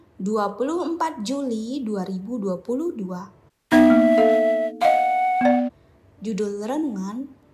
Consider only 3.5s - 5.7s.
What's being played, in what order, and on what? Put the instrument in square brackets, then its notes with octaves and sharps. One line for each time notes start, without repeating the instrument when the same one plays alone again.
[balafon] B3 D#4 [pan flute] E5
[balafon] A#3
A4 F5
[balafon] D#5 F5 [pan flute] F#5
[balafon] B3 D5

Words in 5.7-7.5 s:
Judul renungan,